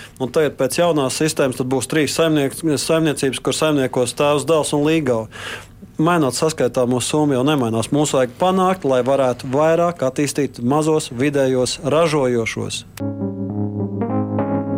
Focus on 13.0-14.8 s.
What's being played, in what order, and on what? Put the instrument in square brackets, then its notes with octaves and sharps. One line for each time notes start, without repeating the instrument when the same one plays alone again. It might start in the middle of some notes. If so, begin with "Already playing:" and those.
Already playing: [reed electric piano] G#2 C#4
G3
G#2
G3
A#3
G#2 C4
E3 G#3 C#4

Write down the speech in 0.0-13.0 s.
un tagad pēc jaunās sistēmas būs trīs saimniecības, kur saimniekos tēvs dēls un līgava mainot saskaitāmo summu jau nemainās. Mums vajag panākt, lai varētu vairāk attīstīt mazos, vidējos, ražojošos.